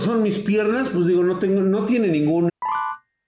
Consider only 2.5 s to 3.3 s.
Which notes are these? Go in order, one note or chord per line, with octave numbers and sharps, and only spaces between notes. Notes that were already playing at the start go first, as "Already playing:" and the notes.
A5 B5 C6 D6 F#6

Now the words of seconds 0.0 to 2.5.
son mis piernas, pues digo, no tengo, no tiene ningún,